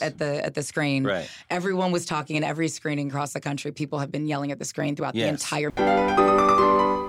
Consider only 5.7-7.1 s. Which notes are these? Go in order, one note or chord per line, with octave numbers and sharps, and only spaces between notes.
G3 B3 D4 G5
F5
B4
G5
G3 B3 D4 D#6
D#6
D6
D6
G3 B3 D4 C6
B5